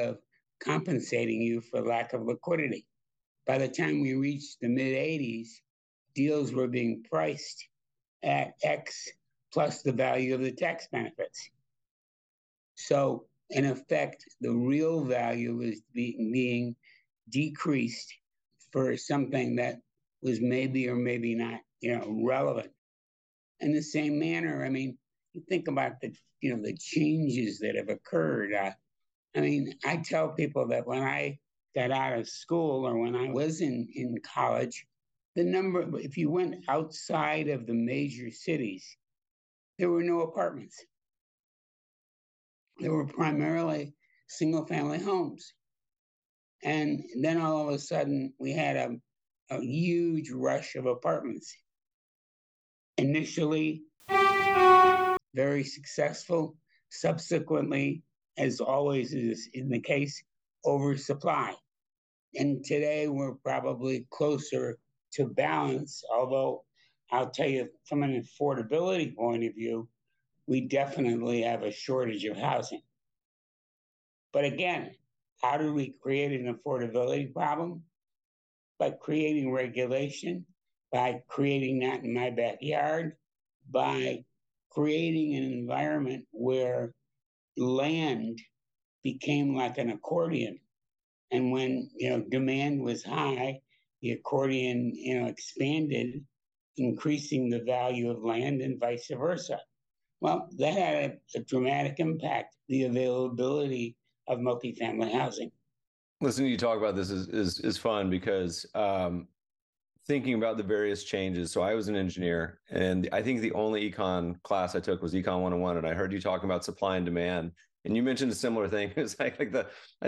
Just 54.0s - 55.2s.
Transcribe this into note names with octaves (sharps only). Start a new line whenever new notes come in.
G4
F#4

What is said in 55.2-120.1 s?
very successful. Subsequently, as always is in the case, oversupply. And today, we're probably closer to balance, although I'll tell you from an affordability point of view, we definitely have a shortage of housing. But again, how do we create an affordability problem? By creating regulation, by creating that in my backyard, by creating an environment where land became like an accordion. And when you know demand was high, the accordion you know expanded, increasing the value of land and vice versa. Well, that had a, a dramatic impact. The availability of multifamily housing. Listening to you talk about this is is, is fun because um, thinking about the various changes. So I was an engineer, and I think the only econ class I took was Econ 101, and I heard you talking about supply and demand, and you mentioned a similar thing. It's like, like the I